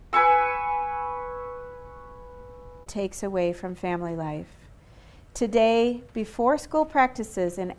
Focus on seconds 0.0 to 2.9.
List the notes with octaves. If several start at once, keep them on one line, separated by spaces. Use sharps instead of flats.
B4 G#5 C#6 E6